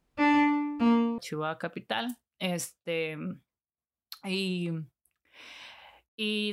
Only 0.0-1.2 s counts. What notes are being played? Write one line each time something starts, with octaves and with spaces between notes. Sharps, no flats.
D4
A#3